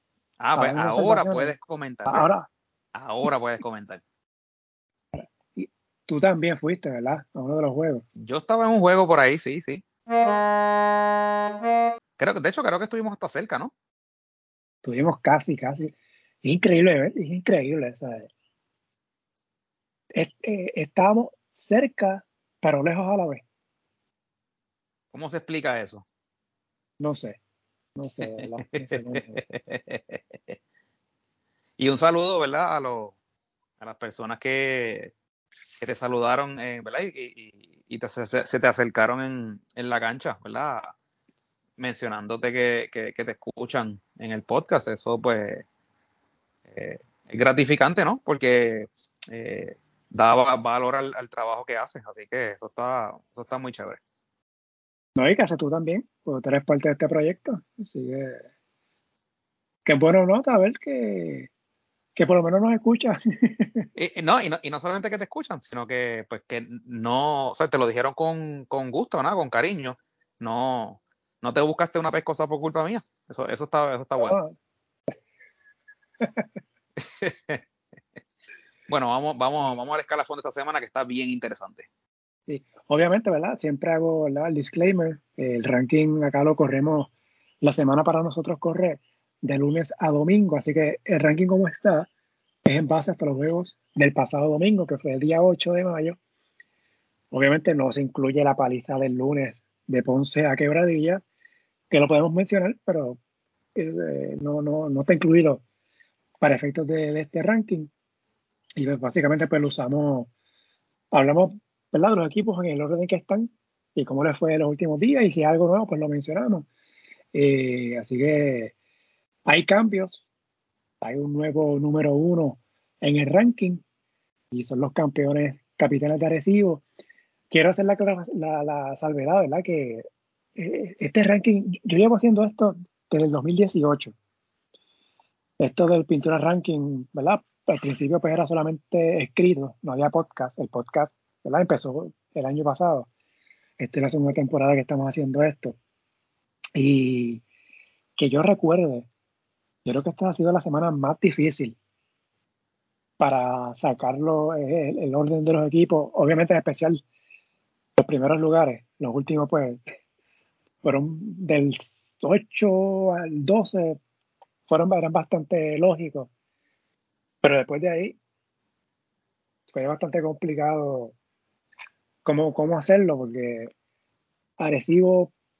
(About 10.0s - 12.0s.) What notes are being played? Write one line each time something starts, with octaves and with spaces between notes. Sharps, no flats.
A#3
G#3
A#3